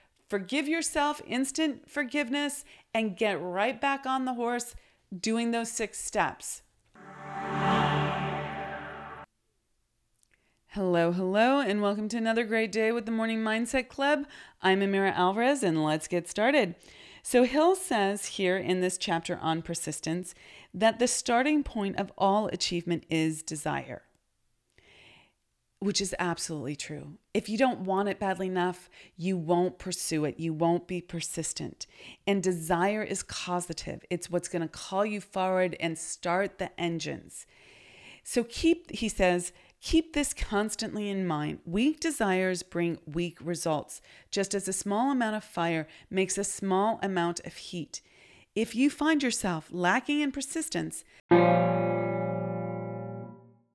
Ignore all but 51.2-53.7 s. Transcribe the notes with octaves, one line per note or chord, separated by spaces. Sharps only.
A#2 F3 G3 C#4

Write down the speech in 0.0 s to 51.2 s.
Forgive yourself, instant forgiveness, and get right back on the horse doing those six steps. Hello, hello, and welcome to another great day with the Morning Mindset Club. I'm Amira Alvarez, and let's get started. So, Hill says here in this chapter on persistence that the starting point of all achievement is desire. Which is absolutely true. If you don't want it badly enough, you won't pursue it. You won't be persistent. And desire is causative, it's what's going to call you forward and start the engines. So keep, he says, keep this constantly in mind. Weak desires bring weak results, just as a small amount of fire makes a small amount of heat. If you find yourself lacking in persistence,